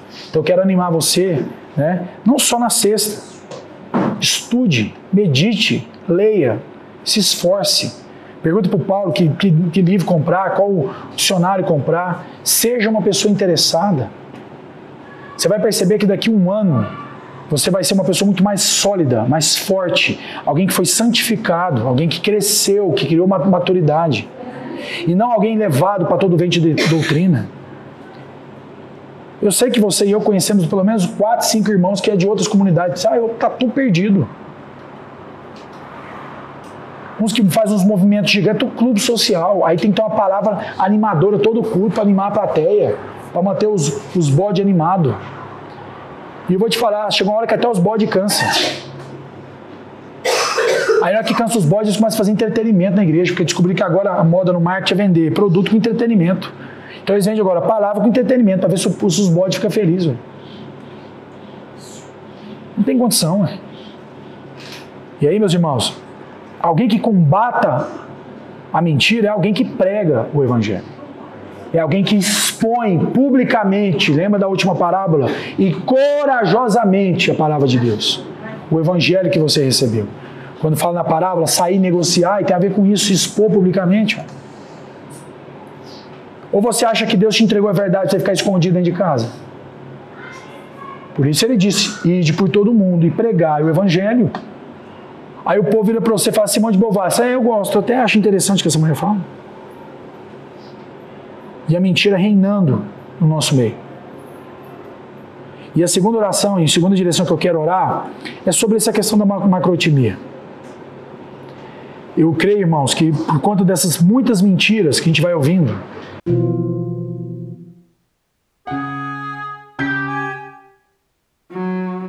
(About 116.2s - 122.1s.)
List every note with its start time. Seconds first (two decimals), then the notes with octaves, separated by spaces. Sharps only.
116.26 B2 E3 F3 F4
118.67 C#3 G#4 F#5
119.79 C#3 G4 G6
120.08 G#5
121.52 F#3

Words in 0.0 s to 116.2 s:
Então, eu quero animar você, né? não só na sexta. Estude, medite, leia, se esforce. Pergunte para o Paulo que, que, que livro comprar, qual dicionário comprar. Seja uma pessoa interessada. Você vai perceber que daqui a um ano você vai ser uma pessoa muito mais sólida, mais forte, alguém que foi santificado, alguém que cresceu, que criou uma maturidade. E não alguém levado para todo vento de doutrina. Eu sei que você e eu conhecemos pelo menos quatro, cinco irmãos que é de outras comunidades. Ah, eu tá tudo perdido. Uns que fazem uns movimentos gigantes, o clube social. Aí tem que ter uma palavra animadora todo culto para animar a plateia para manter os, os bodes animados. E eu vou te falar, chegou uma hora que até os bodes cansam. Aí na hora que cansa os bodes, eles começam a fazer entretenimento na igreja, porque descobri que agora a moda no marketing é vender produto com entretenimento. Então eles vendem agora palavra com entretenimento, para ver se, os bodes ficam felizes. Não tem condição. Véio. E aí, meus irmãos, alguém que combata a mentira é alguém que prega o evangelho. É alguém que expõe publicamente, lembra da última parábola? E corajosamente a palavra de Deus. O evangelho que você recebeu. Quando fala na parábola, sair negociar, e tem a ver com isso, expor publicamente. Ou você acha que Deus te entregou a verdade você ficar escondido dentro de casa? Por isso ele disse: ide por todo mundo e pregai o evangelho. Aí o povo vira para você e fala: Simão de Beauvoir, isso aí eu gosto, eu até acho interessante o que essa mulher fala. E a mentira reinando no nosso meio. E a segunda oração, em segunda direção que eu quero orar, é sobre essa questão da macrotimia. Eu creio, irmãos, que por conta dessas muitas mentiras que a gente vai ouvindo, a